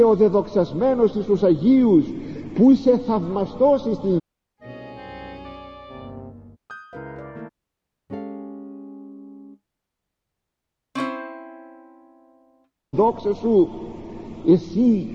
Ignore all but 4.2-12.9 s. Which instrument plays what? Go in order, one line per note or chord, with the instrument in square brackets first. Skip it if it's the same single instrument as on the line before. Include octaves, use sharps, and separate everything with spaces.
[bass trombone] C2 [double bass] B2 [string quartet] C#4 G#4 [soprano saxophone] D#5
[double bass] B1 F#2 [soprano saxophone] C4
[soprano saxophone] D5
[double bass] G1 D#2 [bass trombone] C3
[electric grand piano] D#6 F#6 G6
[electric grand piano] C#2 C#3 B4 [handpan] E4 A#4 F5
[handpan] E4 D5
[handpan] D#3 E4 A4 [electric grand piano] A3 A#3
[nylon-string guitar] G#3 C#4 G4 A4 F5
[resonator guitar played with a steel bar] C4 C#4 E4 C5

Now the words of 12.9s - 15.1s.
δόξα σου; Εσύ